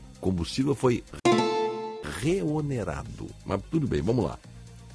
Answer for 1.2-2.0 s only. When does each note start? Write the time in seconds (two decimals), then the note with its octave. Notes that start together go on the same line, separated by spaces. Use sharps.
1.25 F4
1.32 A3
1.38 A4